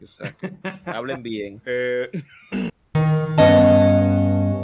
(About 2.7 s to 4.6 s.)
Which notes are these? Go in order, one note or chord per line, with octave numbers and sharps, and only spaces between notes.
D#3
G2 B3 C#4 D#5 A5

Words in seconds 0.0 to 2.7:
O sea, hablen bien. Eh,